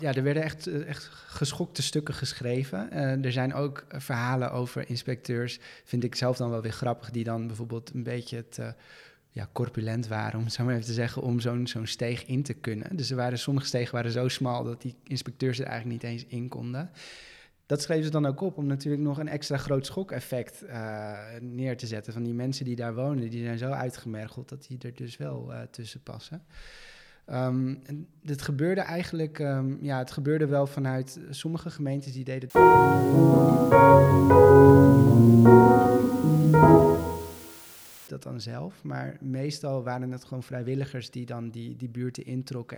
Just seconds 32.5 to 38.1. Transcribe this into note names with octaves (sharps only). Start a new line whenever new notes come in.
E3 F#4 A#4
C#3
C#3
E3
B3
B3
C#3 A#4 C#5
F#2
F#2
C#3 G#4 B4
F#2
C#3
A#2
A#2
F#3
B3 F#4 A#4
B3
B3
B3
D#3
D#3
A#4
E2 E4 G#4